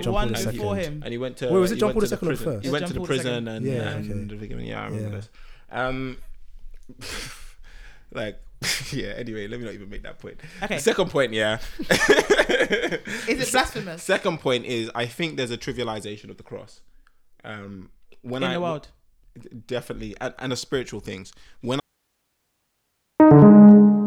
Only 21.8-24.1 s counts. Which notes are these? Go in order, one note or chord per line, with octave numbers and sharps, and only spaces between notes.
D#4
D3
G#3